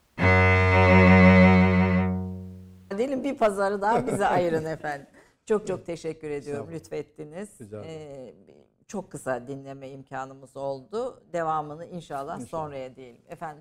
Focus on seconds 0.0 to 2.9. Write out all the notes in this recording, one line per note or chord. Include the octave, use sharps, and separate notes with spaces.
F#2 F#3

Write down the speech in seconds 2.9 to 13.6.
edelim bir pazarı daha bize ayırın efendim. Çok çok teşekkür ediyorum. Lütfettiniz. Rica E, çok kısa dinleme imkanımız oldu. Devamını inşallah, İnşallah. sonraya diyelim. Efendim